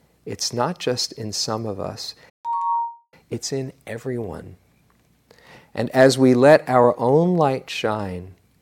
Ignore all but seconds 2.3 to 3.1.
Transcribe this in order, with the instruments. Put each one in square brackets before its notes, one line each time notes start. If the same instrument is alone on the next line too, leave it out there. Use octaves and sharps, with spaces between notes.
[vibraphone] A#5
C#6
A#5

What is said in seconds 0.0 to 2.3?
It's not just in some of us,